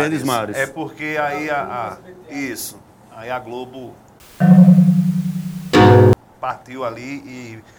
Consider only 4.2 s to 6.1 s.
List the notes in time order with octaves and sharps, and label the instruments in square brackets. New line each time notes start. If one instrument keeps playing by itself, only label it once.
[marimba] D#3 F3 F#3
[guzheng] G#2 B2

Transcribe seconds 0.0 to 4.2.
Verdes Mares. É porque aí a, a- isso, aí a Globo